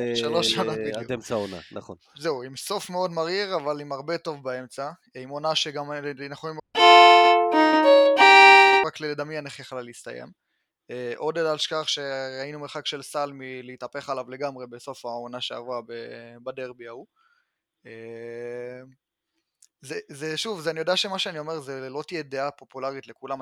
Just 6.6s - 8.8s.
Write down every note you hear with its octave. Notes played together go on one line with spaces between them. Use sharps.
F4 A4
D#4
C#5
G4 A#5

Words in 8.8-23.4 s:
רק לדמיין איך יכלה להסתיים. אה, עוד אל שכח שראינו מרחק של סל מלהתהפך עליו לגמרי בסוף העונה שעברה בדרבי ההוא. אה, זה, זה שוב, זה, אני יודע שמה שאני אומר זה לא תהיה דעה פופולרית לכולם,